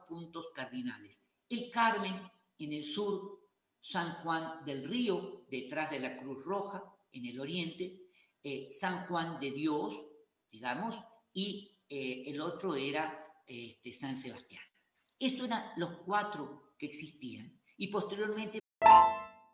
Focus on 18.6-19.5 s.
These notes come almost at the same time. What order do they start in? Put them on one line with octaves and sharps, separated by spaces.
E5 A5 C6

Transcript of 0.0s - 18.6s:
puntos cardinales. El Carmen en el sur, San Juan del Río, detrás de la Cruz Roja, en el oriente, eh, San Juan de Dios, digamos, y eh, el otro era este, San Sebastián. Estos eran los cuatro que existían y posteriormente